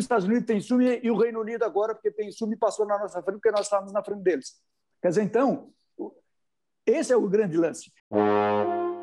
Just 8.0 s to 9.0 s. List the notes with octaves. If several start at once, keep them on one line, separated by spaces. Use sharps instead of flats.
G#2
F4